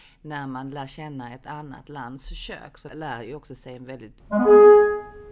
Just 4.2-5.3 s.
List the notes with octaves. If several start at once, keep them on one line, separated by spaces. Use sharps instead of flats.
G#3
B3
G#4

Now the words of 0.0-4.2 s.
när man lär känna ett annat lands kök så lär ju också sig en väldigt